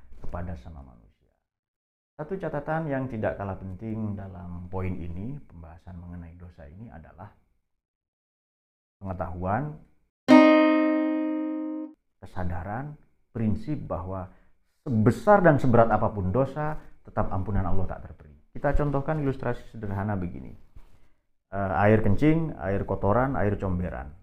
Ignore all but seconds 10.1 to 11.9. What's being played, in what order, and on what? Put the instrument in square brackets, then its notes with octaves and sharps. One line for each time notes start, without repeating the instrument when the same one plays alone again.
[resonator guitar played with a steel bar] C4 D#4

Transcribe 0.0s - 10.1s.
kepada sama manusia. Satu catatan yang tidak kalah penting dalam poin ini, pembahasan mengenai dosa ini adalah pengetahuan,